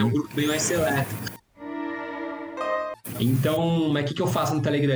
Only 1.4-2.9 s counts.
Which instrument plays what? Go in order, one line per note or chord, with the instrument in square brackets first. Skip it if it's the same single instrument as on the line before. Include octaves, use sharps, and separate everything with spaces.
[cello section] D4 E4 A#4
[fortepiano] C5 D#5